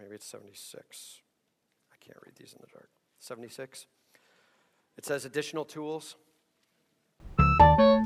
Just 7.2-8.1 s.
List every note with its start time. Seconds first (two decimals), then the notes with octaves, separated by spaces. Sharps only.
7.39 C#2 F3 E6
7.60 D#2 D#3 D5 A5
7.78 A3 C#5